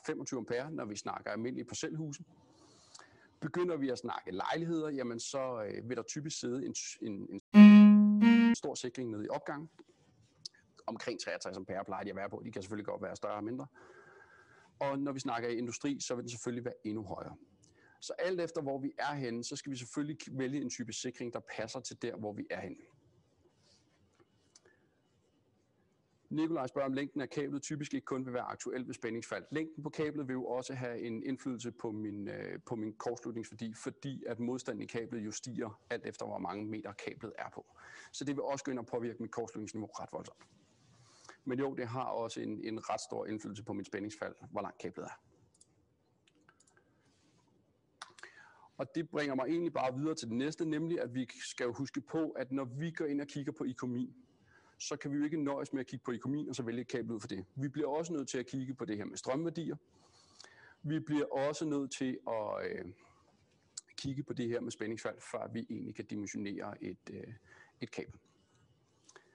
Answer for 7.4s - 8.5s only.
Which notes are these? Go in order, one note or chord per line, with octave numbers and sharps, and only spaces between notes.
G#3
A#3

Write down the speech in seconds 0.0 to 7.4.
25 ampere, når vi snakker almindelige parcelhuse. Begynder vi at snakke lejligheder, jamen så øh, vil der typisk sidde en, en, en